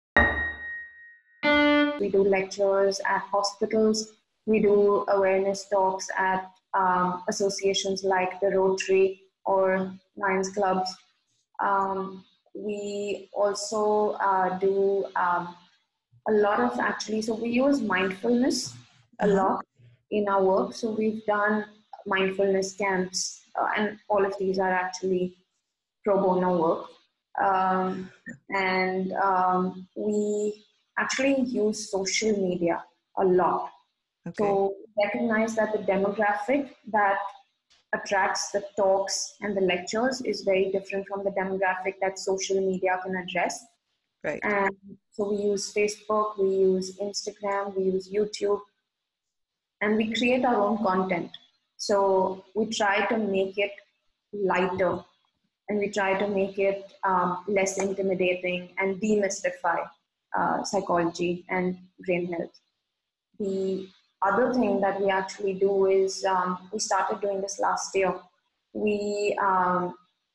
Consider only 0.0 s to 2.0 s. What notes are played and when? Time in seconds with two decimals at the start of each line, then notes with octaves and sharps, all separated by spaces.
0.17 A#6
1.44 D4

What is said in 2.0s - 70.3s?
we do lectures at hospitals, we do awareness talks at um, associations like the Rotary or Lions Clubs. Um, we also uh, do um, a lot of actually, so we use mindfulness a uh-huh. lot in our work. So we've done mindfulness camps, uh, and all of these are actually pro bono work. Um, and um, we actually use social media a lot. Okay. So recognize that the demographic that attracts the talks and the lectures is very different from the demographic that social media can address. Right. And so we use Facebook, we use Instagram, we use YouTube, and we create our own content. So we try to make it lighter and we try to make it um, less intimidating and demystify uh, psychology and brain health. The other thing that we actually do is um, we started doing this last year. We um,